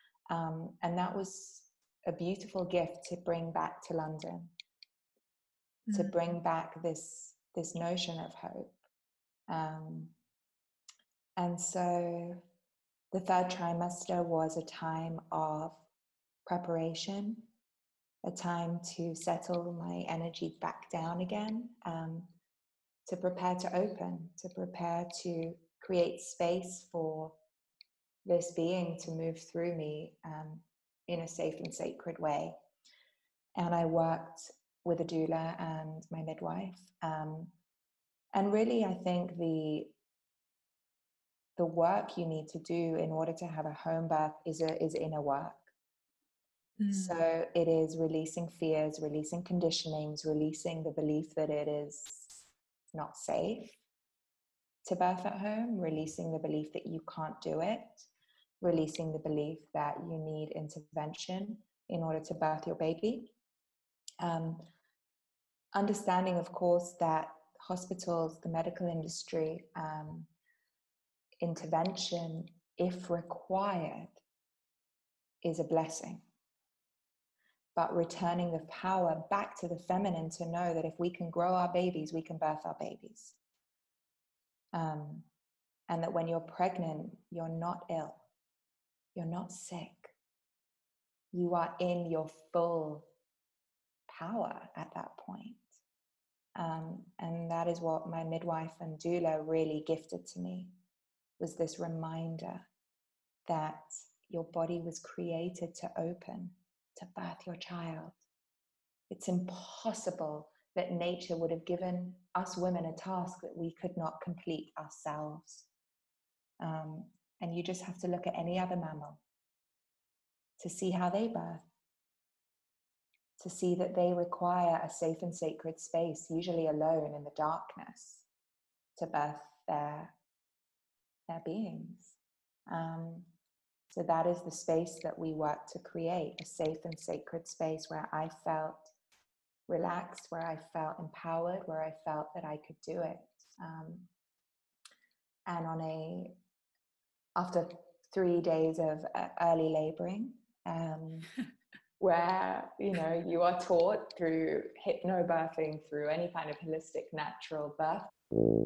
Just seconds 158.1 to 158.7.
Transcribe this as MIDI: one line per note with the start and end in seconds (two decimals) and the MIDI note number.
158.31 158.62 33